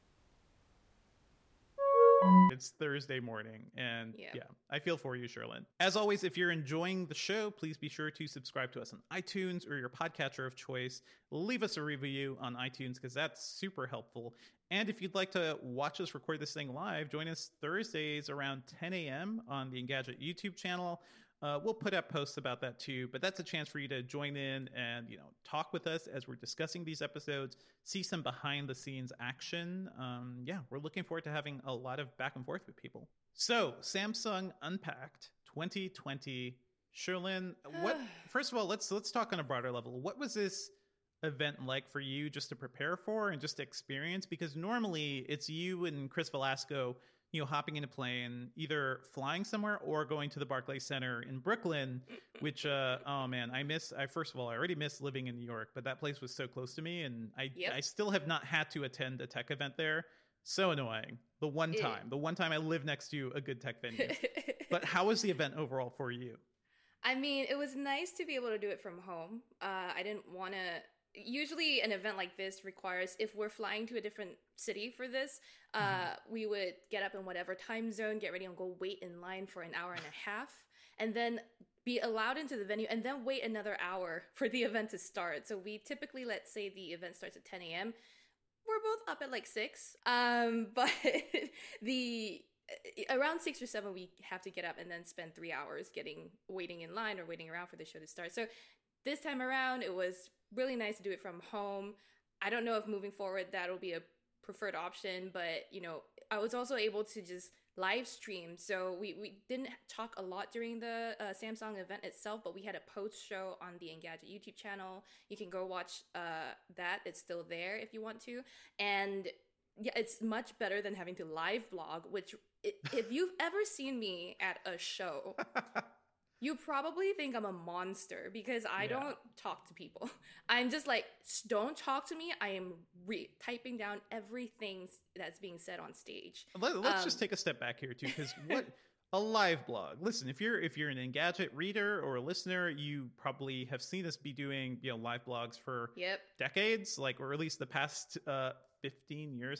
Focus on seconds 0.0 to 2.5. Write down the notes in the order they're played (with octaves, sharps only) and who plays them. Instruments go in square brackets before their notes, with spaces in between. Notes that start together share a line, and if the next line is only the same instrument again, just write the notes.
[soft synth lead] C#5
[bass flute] A#4
[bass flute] F#3 [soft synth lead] B5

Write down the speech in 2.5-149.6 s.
It's Thursday morning, and yeah. yeah, I feel for you, Cherlynn. As always, if you're enjoying the show, please be sure to subscribe to us on iTunes or your podcatcher of choice. Leave us a review on iTunes because that's super helpful. And if you'd like to watch us record this thing live, join us Thursdays around 10 a.m. on the Engadget YouTube channel. Uh, we'll put up posts about that too, but that's a chance for you to join in and you know talk with us as we're discussing these episodes, see some behind the scenes action. Um, yeah, we're looking forward to having a lot of back and forth with people. So Samsung Unpacked 2020, Cherlynn, what? first of all, let's let's talk on a broader level. What was this? event like for you just to prepare for and just to experience because normally it's you and Chris Velazco you know, hopping in a plane, either flying somewhere or going to the Barclays Center in Brooklyn, which, uh, oh man, I miss. I first of all, I already miss living in New York, but that place was so close to me, and I, yep. I still have not had to attend a tech event there. So annoying. The one time, the one time I live next to a good tech venue. but how was the event overall for you? I mean, it was nice to be able to do it from home. Uh, I didn't want to usually an event like this requires if we're flying to a different city for this uh, mm-hmm. we would get up in whatever time zone get ready and go wait in line for an hour and a half and then be allowed into the venue and then wait another hour for the event to start so we typically let's say the event starts at 10 a.m we're both up at like 6 um, but the around six or seven we have to get up and then spend three hours getting waiting in line or waiting around for the show to start so this time around it was really nice to do it from home. I don't know if moving forward that'll be a preferred option, but you know, I was also able to just live stream. So we, we didn't talk a lot during the uh, Samsung event itself, but we had a post show on the Engadget YouTube channel. You can go watch uh, that. It's still there if you want to. And yeah, it's much better than having to live blog, which if you've ever seen me at a show, You probably think I'm a monster because I yeah. don't talk to people. I'm just like, don't talk to me. I am re- typing down everything that's being said on stage. Let, us um, just take a step back here too, because what a live blog. Listen, if you're if you're an Engadget reader or a listener, you probably have seen us be doing you know live blogs for yep. decades, like or at least the past uh, 15 years.